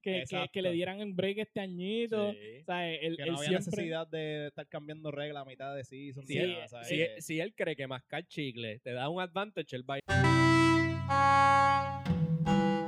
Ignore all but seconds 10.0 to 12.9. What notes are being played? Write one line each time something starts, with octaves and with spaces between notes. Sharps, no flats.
F#2 C3 G3
E4
C#4
D#3 E3
E3 G3 F4